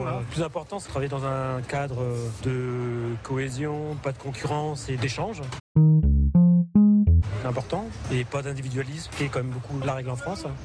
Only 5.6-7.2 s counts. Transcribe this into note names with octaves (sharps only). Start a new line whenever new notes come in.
D#3
C#2
F3
G#3
E2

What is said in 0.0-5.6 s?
Hein. Le plus important, c'est de travailler dans un cadre de cohésion, pas de concurrence et d'échange.